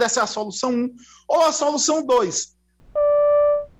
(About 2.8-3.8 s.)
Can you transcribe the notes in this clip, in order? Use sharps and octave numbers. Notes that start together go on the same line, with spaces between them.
D5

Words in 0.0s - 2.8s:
Essa é a solução 1. Um. Ou a solução 2,